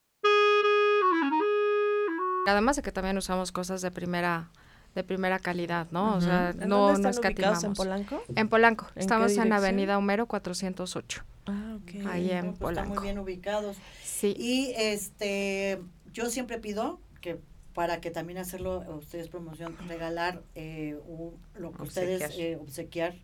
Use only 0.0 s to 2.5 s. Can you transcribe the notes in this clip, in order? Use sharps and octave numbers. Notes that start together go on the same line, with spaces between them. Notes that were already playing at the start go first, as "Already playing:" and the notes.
G#4
G#4
F#4
E4
C#4
D#4
G#4
E4
F#4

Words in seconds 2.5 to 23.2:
Además de que también usamos cosas de primera de primera calidad, ¿no? O sea, ¿En no, dónde no están escatimamos. ¿En Polanco? En Polanco. ¿En qué Estamos en? Avenida Homero 408. Ah, ok. Ahí en No, pues, están Polanco. muy bien ubicados. Sí. Y este, yo siempre pido que para que también hacerlo a ustedes promoción, regalar eh, un- lo que ustedes eh, obsequiar,